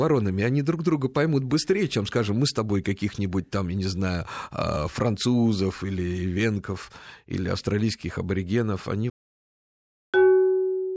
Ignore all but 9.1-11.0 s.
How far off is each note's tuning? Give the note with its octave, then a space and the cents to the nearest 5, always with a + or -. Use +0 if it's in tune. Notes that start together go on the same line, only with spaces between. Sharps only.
F#4 +25 G#5 +0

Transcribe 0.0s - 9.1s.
воронами, они друг друга поймут быстрее, чем, скажем, мы с тобой каких-нибудь там, я не знаю, а, французов или венков или австралийских аборигенов, они